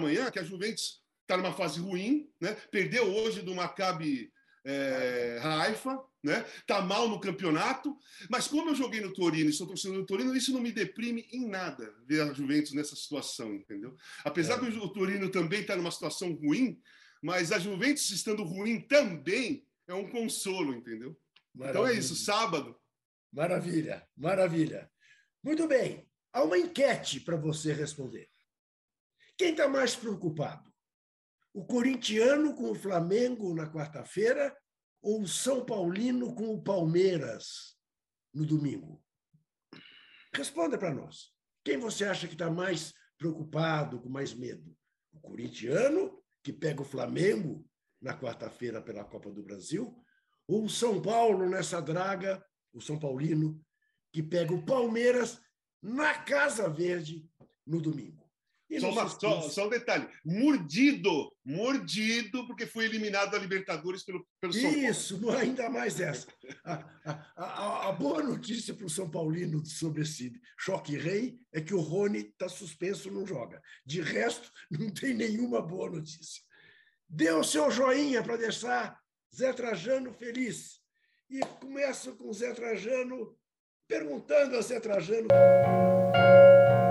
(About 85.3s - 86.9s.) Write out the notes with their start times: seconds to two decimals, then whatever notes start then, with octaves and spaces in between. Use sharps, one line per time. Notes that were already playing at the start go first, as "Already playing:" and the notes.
Already playing: A#2 F#3 C#5 F5
85.63 A#2 F#3
86.14 A#2 F#3 C#5 F5
86.66 A#2 F#3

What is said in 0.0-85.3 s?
amanhã que a Juventus está numa fase ruim, né? Perdeu hoje do Maccabi é, Haifa, né? Tá mal no campeonato, mas como eu joguei no Torino e sou torcedor do Torino, isso não me deprime em nada ver a Juventus nessa situação, entendeu? Apesar é. do Torino também estar tá numa situação ruim, mas a Juventus estando ruim também é um consolo, entendeu? Maravilha. Então é isso, sábado. Maravilha, maravilha. Muito bem, há uma enquete para você responder. Quem está mais preocupado? O corintiano com o Flamengo na quarta-feira ou o São Paulino com o Palmeiras no domingo? Responda para nós. Quem você acha que está mais preocupado, com mais medo? O corintiano, que pega o Flamengo na quarta-feira pela Copa do Brasil, ou o São Paulo nessa draga, o São Paulino, que pega o Palmeiras na Casa Verde no domingo? Só, uma, só, só, um detalhe: mordido, mordido, porque foi eliminado da Libertadores pelo, pelo São Paulo. Isso, ainda mais essa. A, a, a, a boa notícia para o São Paulino sobre esse choque rei é que o Rony está suspenso, não joga. De resto, não tem nenhuma boa notícia. Dê o seu joinha para deixar Zé Trajano feliz. E começa com Zé Trajano perguntando a Zé Trajano,